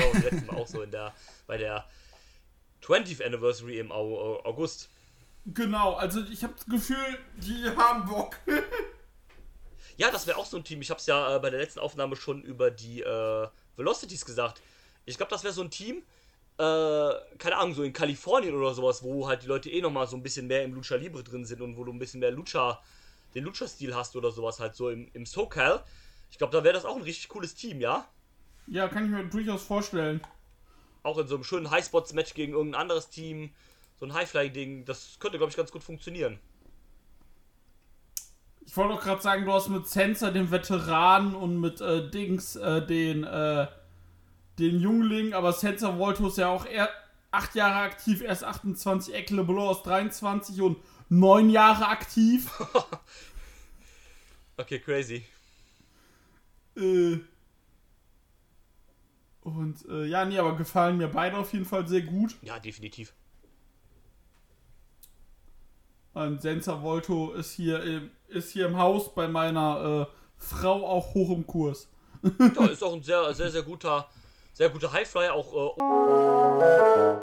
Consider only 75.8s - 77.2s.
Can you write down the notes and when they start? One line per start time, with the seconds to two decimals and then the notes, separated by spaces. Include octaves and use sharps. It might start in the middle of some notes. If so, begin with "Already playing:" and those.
Already playing: C#4
75.89 B3 G#4
76.07 C#3
76.25 B3
76.43 C#3
76.61 E3 B4
76.78 A3
76.84 A4
76.95 G#2